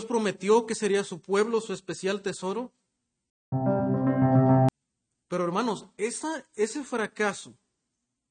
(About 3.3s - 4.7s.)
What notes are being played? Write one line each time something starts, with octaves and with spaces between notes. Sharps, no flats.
C3
G3
C3
C4
C4
C3
C3
C3